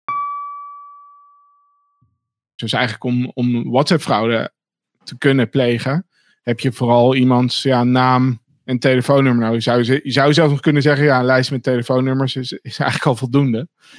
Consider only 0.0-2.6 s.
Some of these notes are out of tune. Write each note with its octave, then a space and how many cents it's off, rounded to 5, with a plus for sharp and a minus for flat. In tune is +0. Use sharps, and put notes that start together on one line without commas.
D6 -35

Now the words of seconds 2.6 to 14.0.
Dus eigenlijk om, om WhatsApp-fraude te kunnen plegen, heb je vooral iemands ja, naam en telefoonnummer. Nou, je zou, ze- je zou zelfs nog kunnen zeggen, ja, een lijst met telefoonnummers is, is eigenlijk al voldoende.